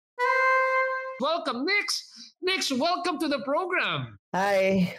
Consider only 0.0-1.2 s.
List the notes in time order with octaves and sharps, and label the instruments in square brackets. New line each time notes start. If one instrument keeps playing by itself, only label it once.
[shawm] B4
C5